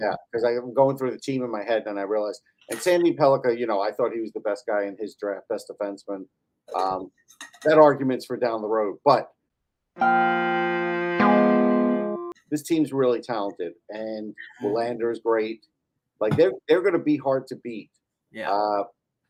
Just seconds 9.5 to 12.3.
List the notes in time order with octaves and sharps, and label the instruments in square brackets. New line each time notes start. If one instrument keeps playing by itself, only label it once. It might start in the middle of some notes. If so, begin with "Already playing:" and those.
[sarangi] F3 [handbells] A#3 F6 [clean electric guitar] G5
[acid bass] G#3 [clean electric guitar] B3 [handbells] F4 D6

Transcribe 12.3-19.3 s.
this team's really talented, and Willander is great. Like they're they're going to be hard to beat. Yeah. Uh,